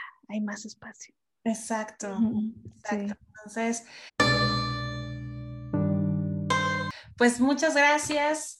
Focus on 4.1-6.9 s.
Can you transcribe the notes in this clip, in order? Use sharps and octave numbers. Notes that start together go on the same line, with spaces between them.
C2 B2 G#3 D4 D5
G2 D#3 G3 D4
C5